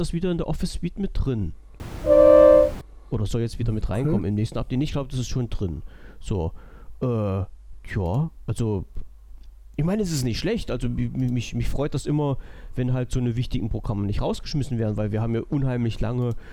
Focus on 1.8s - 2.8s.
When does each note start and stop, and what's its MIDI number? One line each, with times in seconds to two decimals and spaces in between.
2.05 2.64 63
2.05 2.64 72
2.05 2.64 74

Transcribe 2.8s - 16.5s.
Oder soll jetzt wieder mit reinkommen okay. im nächsten Update? Ich glaube, das ist schon drin. So, äh, ja, also ich meine, es ist nicht schlecht. Also mich, mich freut das immer, wenn halt so eine wichtigen Programme nicht rausgeschmissen werden, weil wir haben ja unheimlich lange